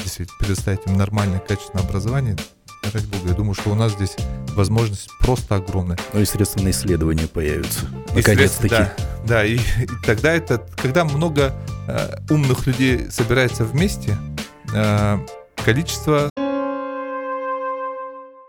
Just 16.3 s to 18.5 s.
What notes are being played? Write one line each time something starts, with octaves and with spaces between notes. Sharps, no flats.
C#4 C5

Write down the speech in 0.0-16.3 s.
действительно, предоставить им нормальное, качественное образование, ради бога, я думаю, что у нас здесь возможность просто огромная. Ну и средства на исследования появятся. Наконец-таки. Да, да и, и тогда это, когда много э, умных людей собирается вместе, э, количество